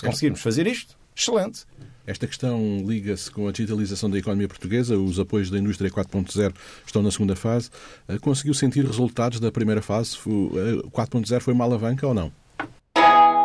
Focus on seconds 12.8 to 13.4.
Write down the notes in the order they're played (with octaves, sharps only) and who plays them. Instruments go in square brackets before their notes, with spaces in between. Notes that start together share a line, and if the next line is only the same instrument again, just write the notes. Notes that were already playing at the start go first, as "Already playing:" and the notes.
[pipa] E3 G#3 B3 G#4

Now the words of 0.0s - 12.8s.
conseguirmos fazer isto, excelente. Esta questão liga-se com a digitalização da economia portuguesa. Os apoios da indústria 4.0 estão na segunda fase. Eh, conseguiu sentir resultados da primeira fase? O 4.0 foi uma alavanca ou não?